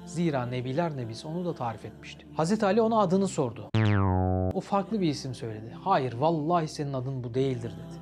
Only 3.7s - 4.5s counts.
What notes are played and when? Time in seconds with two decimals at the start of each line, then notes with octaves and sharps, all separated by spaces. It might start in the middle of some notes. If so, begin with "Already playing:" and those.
3.74 A2
3.85 G#2
3.96 G2
4.07 F#2